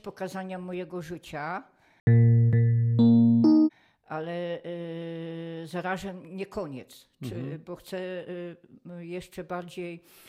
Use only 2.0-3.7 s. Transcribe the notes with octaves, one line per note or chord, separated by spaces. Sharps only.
A#2
A#2
A#3
D#4